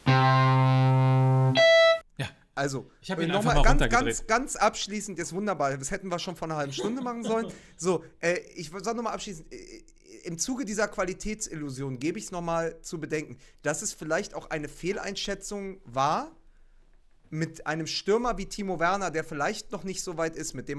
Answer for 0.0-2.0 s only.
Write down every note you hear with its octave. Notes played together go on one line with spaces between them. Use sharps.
C3
E5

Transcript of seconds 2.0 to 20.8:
Ja. Also, Ich hab äh, ihn noch einfach mal mal ganz, ganz, ganz abschließend, jetzt wunderbar, das hätten wir schon vor einer halben Stunde machen sollen. So, äh, ich sage nochmal abschließend, äh, im Zuge dieser Qualitätsillusion gebe ich es nochmal zu bedenken, dass es vielleicht auch eine Fehleinschätzung war, mit einem Stürmer wie Timo Werner, der vielleicht noch nicht so weit ist, mit dem